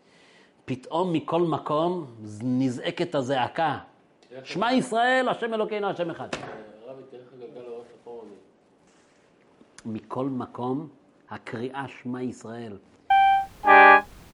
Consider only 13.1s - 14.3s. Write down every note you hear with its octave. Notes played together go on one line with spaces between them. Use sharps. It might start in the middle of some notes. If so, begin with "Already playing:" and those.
Already playing: G5
G#3 D4 G4 G#5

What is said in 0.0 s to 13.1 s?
פתאום מכל מקום נזעקת הזעקה. שמע ישראל, השם אלוקינו, השם אחד. רבי. מכל מקום, הקריאה שמע ישראל